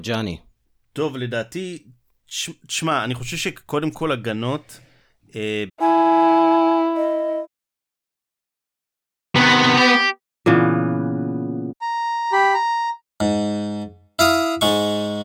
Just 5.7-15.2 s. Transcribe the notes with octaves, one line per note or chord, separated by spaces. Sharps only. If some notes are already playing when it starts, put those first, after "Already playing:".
E4 G#5
D#5
C3 D#3 B3
G4
A#2 C#3 E3 B3
A#5
G4 B5
A#5
G#2
E4 F5 D#6
G#2 G#3 C#6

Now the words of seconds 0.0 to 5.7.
ג'אני. טוב, לדעתי, תשמע, אני חושב שקודם כל הגנות, אה,